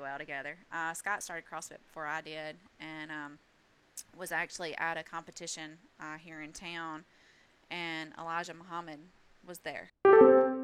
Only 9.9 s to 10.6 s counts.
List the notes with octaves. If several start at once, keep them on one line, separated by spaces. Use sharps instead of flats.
G4
A4
C4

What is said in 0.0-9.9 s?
well together. Uh, Scott started CrossFit before I did, and um, was actually at a competition uh, here in town, and Elijah Muhammad was there,